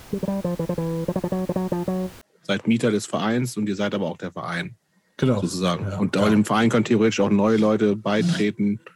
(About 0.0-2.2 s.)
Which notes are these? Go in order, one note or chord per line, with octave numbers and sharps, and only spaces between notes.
G3
F#3
G3
F3
E3
F3
E3
F3
F#3
F3
F#3
F3
F#3
F3
F#3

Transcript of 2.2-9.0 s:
seid Mieter des Vereins und ihr seid aber auch der Verein. Genau. Sozusagen. Ja, und ja. dem Verein können theoretisch auch neue Leute beitreten,